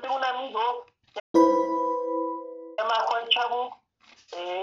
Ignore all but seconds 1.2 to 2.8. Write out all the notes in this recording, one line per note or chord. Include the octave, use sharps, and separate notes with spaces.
E4 B4 C5 B5